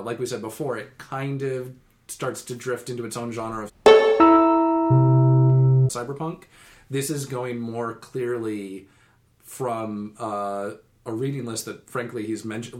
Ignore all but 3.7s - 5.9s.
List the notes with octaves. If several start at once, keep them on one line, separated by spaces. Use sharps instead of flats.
A4 C#5
E4 A#5 E6
C3